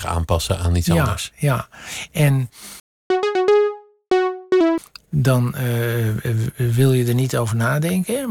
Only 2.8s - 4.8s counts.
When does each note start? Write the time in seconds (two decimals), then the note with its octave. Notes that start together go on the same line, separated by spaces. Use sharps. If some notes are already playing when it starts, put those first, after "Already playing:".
3.10 F#4
3.23 G#4
3.35 F#4
3.48 G#4
4.11 F#4
4.52 F#4
4.61 E4